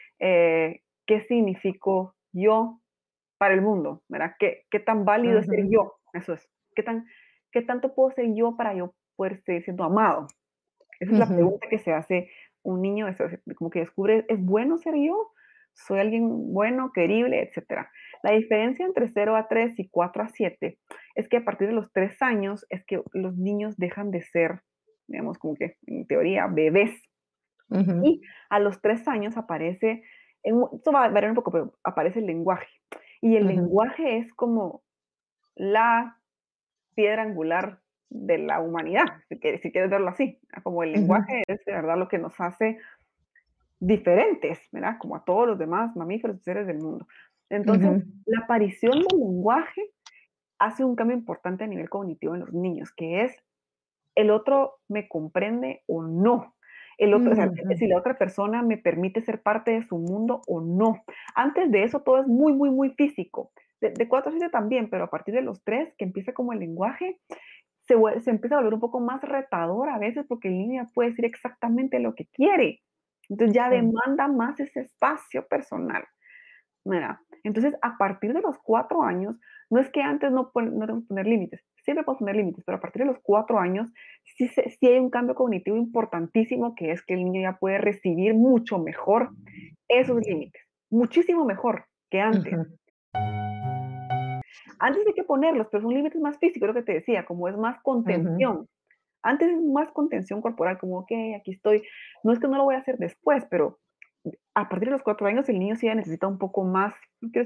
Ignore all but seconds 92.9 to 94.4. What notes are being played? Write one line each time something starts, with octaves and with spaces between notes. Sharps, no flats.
G#2 F#5
C3
C3 F#5